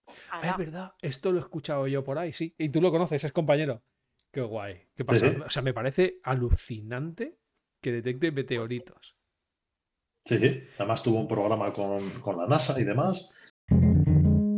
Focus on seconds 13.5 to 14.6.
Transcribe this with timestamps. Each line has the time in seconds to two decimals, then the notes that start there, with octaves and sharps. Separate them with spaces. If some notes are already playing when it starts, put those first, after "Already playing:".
13.71 F2 C3 G#3
13.83 G#3
13.94 D3
14.07 F2 D3 D#3
14.25 G#3